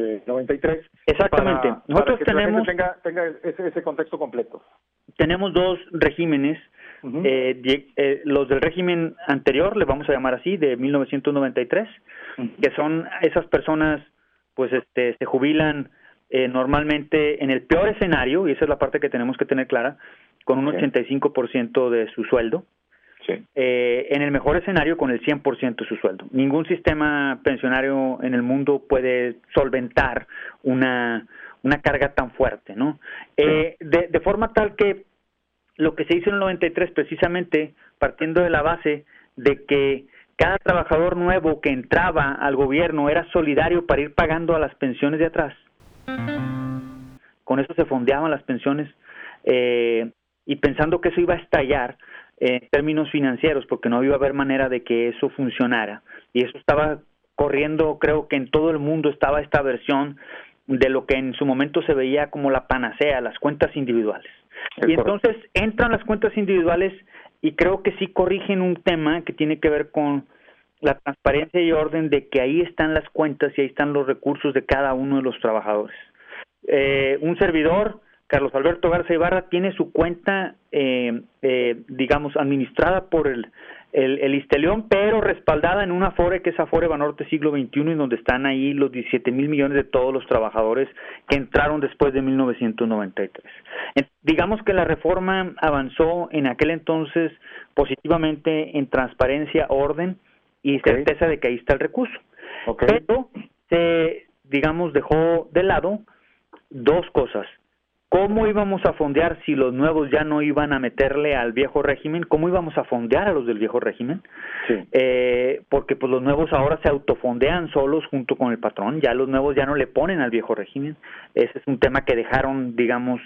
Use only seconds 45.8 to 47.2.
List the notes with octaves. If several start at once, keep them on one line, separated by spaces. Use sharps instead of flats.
C4
A#2
D4
C3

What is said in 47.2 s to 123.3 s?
Con eso se fondeaban las pensiones eh, y pensando que eso iba a estallar en términos financieros porque no iba a haber manera de que eso funcionara. Y eso estaba corriendo, creo que en todo el mundo estaba esta versión de lo que en su momento se veía como la panacea, las cuentas individuales. Es y correcto. entonces entran las cuentas individuales y creo que sí corrigen un tema que tiene que ver con la transparencia y orden de que ahí están las cuentas y ahí están los recursos de cada uno de los trabajadores. Eh, un servidor, Carlos Alberto Garza Ibarra, tiene su cuenta, eh, eh, digamos, administrada por el, el, el Isteleón, pero respaldada en una Afore que es Afore Banorte Siglo XXI, en donde están ahí los 17 mil millones de todos los trabajadores que entraron después de 1993. En- digamos que la reforma avanzó en aquel entonces positivamente en transparencia, orden y certeza de que ahí está el recurso pero se, digamos, dejó de lado dos cosas. ¿Cómo íbamos a fondear si los nuevos ya no iban a meterle al viejo régimen? ¿Cómo íbamos a fondear a los del viejo régimen? Sí. Eh, porque pues los nuevos ahora se autofondean solos junto con el patrón, ya los nuevos ya no le ponen al viejo régimen. Ese es un tema que dejaron, digamos,